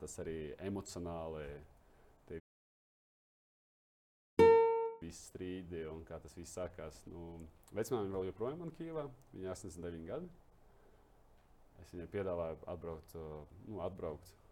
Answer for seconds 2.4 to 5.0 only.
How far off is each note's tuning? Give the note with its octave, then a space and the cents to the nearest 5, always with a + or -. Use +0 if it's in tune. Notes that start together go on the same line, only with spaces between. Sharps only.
A#4 -40